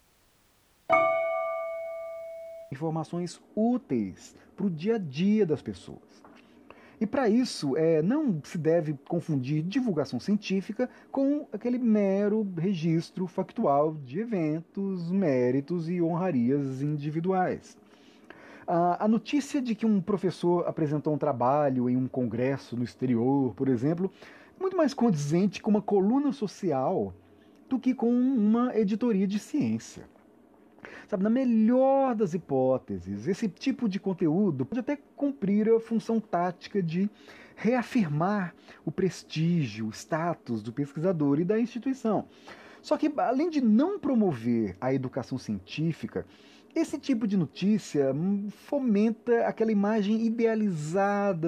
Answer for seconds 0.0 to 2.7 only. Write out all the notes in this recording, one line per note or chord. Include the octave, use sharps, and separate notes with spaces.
E5 F#5 D6 C#7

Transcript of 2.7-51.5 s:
informações úteis para o dia a dia das pessoas. E para isso, é, não se deve confundir divulgação científica com aquele mero registro factual de eventos, méritos e honrarias individuais. A, a notícia de que um professor apresentou um trabalho em um congresso no exterior, por exemplo, é muito mais condizente com uma coluna social do que com uma editoria de ciência. Sabe, na melhor das hipóteses, esse tipo de conteúdo pode até cumprir a função tática de reafirmar o prestígio, o status do pesquisador e da instituição. Só que, além de não promover a educação científica, esse tipo de notícia fomenta aquela imagem idealizada